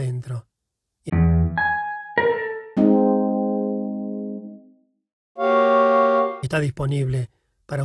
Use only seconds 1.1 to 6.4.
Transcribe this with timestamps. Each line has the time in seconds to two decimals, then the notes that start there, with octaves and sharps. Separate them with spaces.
1.12 E2
1.58 G#5
2.18 A#4
2.29 A4
2.77 G#3 C4 D#4
5.38 A#3 F#4 G4 C#5 F5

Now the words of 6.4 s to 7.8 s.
está disponible para